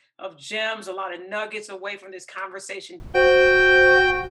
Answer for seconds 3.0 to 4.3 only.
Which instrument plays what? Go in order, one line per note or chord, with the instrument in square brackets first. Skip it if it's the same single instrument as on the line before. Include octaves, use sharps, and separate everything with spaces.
[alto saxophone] F#4 [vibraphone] C5 [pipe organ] G5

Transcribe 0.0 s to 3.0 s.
of gems, a lot of nuggets away from this conversation.